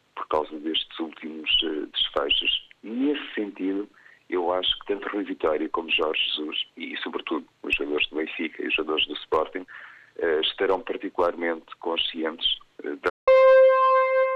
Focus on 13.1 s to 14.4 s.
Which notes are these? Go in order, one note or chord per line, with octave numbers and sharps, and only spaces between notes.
C5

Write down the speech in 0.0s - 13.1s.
por causa destes últimos uh, desfechos. Nesse sentido, eu acho que tanto Rui Vitória como Jorge Jesus e, sobretudo, os jogadores do Benfica e os jogadores do Sporting eh, estarão particularmente conscientes da